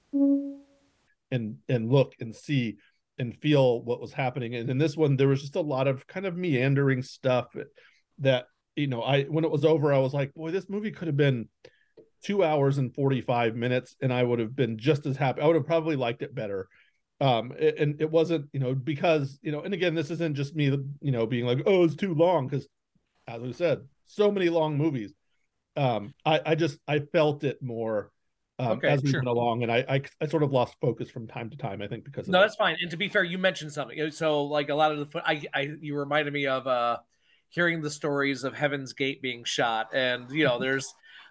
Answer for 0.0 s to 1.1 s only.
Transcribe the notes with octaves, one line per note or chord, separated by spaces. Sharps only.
C#4